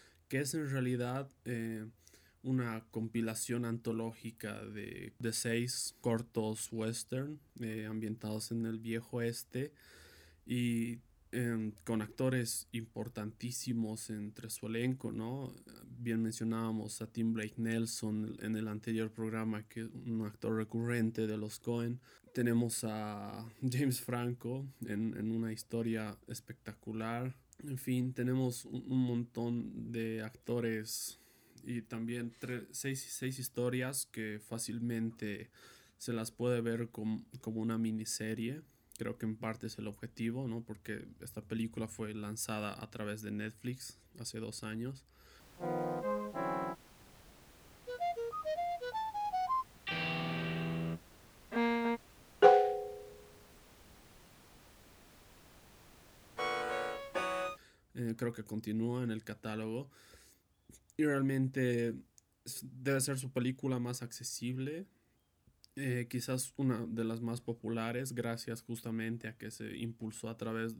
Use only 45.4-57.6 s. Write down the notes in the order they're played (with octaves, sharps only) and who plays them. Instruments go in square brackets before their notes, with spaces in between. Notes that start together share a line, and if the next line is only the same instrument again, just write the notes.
[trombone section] D#3 F3 B3
G#3 C5
D3 E3 F#3 C4 C#4 E4
[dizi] B4
F5
A#4
D#6
D#5
F5
B4
A5
G#5
F#5
C6
[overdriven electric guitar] E2 G4
[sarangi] A#3
[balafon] G#4 B4 C5 F#5 G5
[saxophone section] A#2 D3 B3 [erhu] C#6
[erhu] C#5
[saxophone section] E3 F#3 [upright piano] C#5 [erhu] D#6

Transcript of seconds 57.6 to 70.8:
Eh, creo que continúa en el catálogo. Y realmente debe ser su película más accesible. Eh, quizás una de las más populares gracias justamente a que se impulsó a través